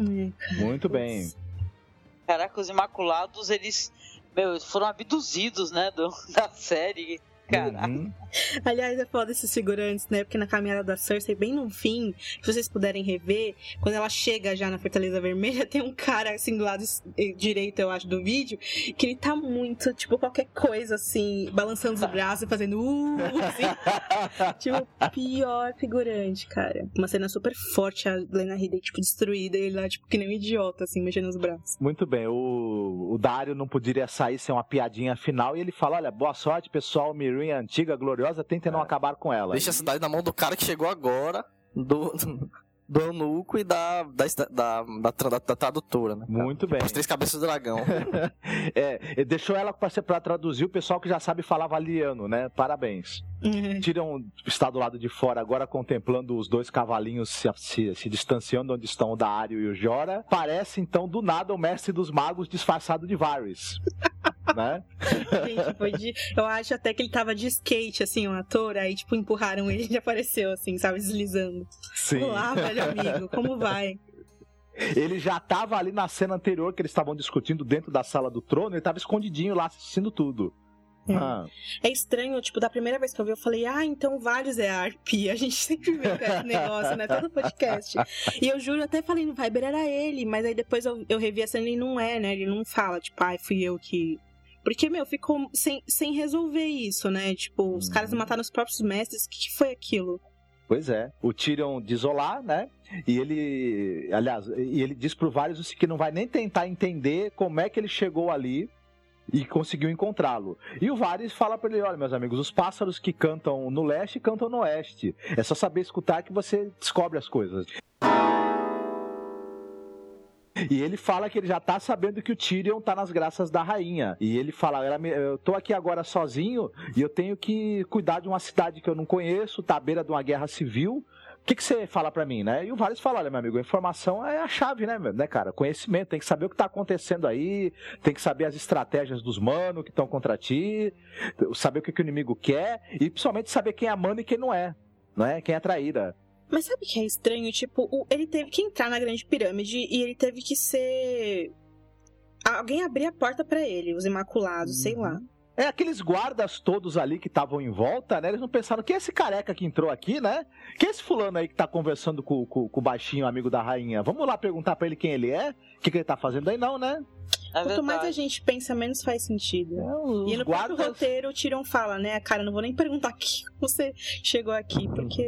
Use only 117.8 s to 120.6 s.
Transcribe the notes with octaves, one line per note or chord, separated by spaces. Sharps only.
G3 A3 B3 D#4 E4 G#4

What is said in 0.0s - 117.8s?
Muito bem. Caraca, os Imaculados, eles. Meu, eles foram abduzidos, né? do- da série. Caraca. Uhum. Aliás, é foda esses figurantes, né? Porque na caminhada da Cersei, bem no fim, se vocês puderem rever, quando ela chega já na Fortaleza Vermelha, tem um cara assim do lado eh, direito, eu acho, do vídeo, que ele tá muito, tipo, qualquer coisa assim, balançando os braços e fazendo uh, assim. tipo, pior figurante, cara. Uma cena super forte, a Lena Headey, tipo, destruída, e ele lá, tipo, que nem um idiota, assim, mexendo os braços. Muito bem, o, o Dario não poderia sair sem uma piadinha final e ele fala: Olha, boa sorte, pessoal. Mirin é antiga, gloriosa, tentem não acabar com ela. Deixa a cidade na mão do cara que chegou agora, do, do eunuco e da, da, da, da, tra- da- da tradutora, né? Muito bem. As três cabeças do dragão. é, deixou ela pra traduzir o pessoal que já sabe falar valiano, né? Parabéns. Tyrion está do lado de fora agora contemplando os dois cavalinhos se, se, se distanciando onde estão o Dario e o Jora. Parece então do nada o mestre dos magos disfarçado de Varys. né? Gente, foi de. Eu acho até que ele tava de skate, assim, um ator, aí, tipo, empurraram ele e ele apareceu, assim, sabe, deslizando. Sim. Olá, velho amigo, como vai? Ele já estava ali na cena anterior que eles estavam discutindo dentro da sala do trono, ele estava escondidinho lá assistindo tudo. Ah, É estranho, tipo, da primeira vez que eu vi, eu falei, ah, então vários é ARP. A gente sempre vê com esse negócio, né? Todo podcast. E eu juro, até falei, no Viber era ele, mas aí depois eu, eu revi a cena e ele não é, né? Ele não fala, tipo, ai, fui eu que. Porque, meu, ficou sem, sem resolver isso, né? Tipo, os caras mataram os próprios mestres, o que, que foi aquilo? Pois é. O Tyrion olá, né? E ele, aliás, e ele diz pro Varys que não vai nem tentar entender como é que ele chegou ali e conseguiu encontrá-lo. E o Varys fala para ele: olha, meus amigos, os pássaros que cantam no leste cantam no oeste. É só saber escutar que você descobre as coisas.